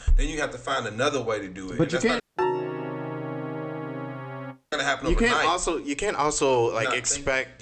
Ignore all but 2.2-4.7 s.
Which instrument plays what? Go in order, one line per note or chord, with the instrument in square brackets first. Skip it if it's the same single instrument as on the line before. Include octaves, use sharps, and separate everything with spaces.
[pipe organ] C3 C#4 [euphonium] D#3 [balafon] F#4 [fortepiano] A5 A#5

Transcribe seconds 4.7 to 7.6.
going to happen you overnight. can't also. You can't also like Not expect.